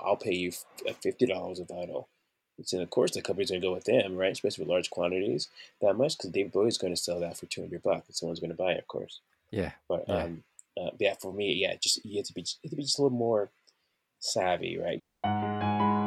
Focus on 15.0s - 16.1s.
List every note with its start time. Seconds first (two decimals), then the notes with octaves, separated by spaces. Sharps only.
15.24 G#2 F#5
15.42 G#3
15.61 G#2 G#5
15.79 G#3 B5